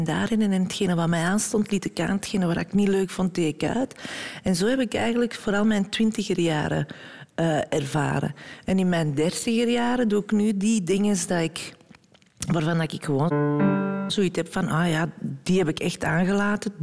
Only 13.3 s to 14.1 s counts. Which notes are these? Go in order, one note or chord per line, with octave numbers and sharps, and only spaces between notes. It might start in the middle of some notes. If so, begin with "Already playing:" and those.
Already playing: D3
G3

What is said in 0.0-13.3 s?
daarin en hetgene wat mij aanstond liet ik aan. Hetgene wat ik niet leuk vond, deed ik uit. En zo heb ik eigenlijk vooral mijn twintiger jaren eh, ervaren. En in mijn dertiger jaren doe ik nu die dingen dat ik waarvan dat ik gewoon